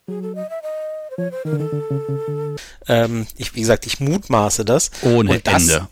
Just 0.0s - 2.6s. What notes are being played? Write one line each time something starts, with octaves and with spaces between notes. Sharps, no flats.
F#3 G#4
A4
D#5
E5
D#5
C5
F3 C#5
C5
D#3 A#4
D3
D#3 A4
D3
C#3
C#3
D3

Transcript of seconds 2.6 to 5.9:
Ähm, ich, wie gesagt, ich mutmaße das. Ohne das, Ende.